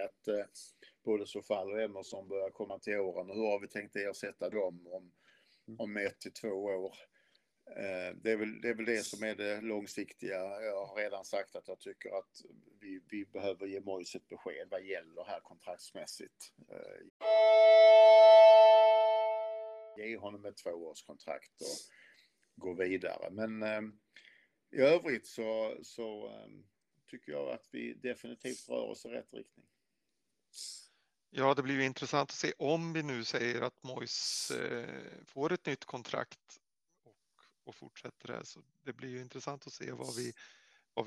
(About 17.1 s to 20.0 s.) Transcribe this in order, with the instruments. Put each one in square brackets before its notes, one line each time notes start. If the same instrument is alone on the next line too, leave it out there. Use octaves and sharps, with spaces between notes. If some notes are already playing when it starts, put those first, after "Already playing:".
[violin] A4 E5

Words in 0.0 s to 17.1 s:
att eh, både Sofall och Emerson börjar komma till åren. Och hur har vi tänkt ersätta dem om, om ett till två år? Eh, Det är, väl, det är väl det som är det långsiktiga. Jag har redan sagt att jag tycker att vi, vi behöver ge Moise ett besked vad gäller här kontraktsmässigt. Eh,